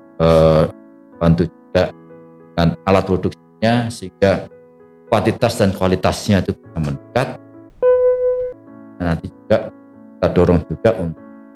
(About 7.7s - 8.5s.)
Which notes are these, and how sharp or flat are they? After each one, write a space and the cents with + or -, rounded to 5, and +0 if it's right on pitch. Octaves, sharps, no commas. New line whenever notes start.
B4 +25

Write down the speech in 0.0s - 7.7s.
uh, bantu juga dengan alat produksinya sehingga kuantitas dan kualitasnya itu bisa meningkat.